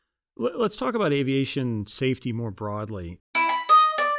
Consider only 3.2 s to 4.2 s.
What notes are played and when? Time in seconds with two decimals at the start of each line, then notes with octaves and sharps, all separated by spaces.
3.35 E4
3.49 B5
3.69 D#5
3.98 D5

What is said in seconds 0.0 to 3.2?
Let's talk about aviation safety more broadly.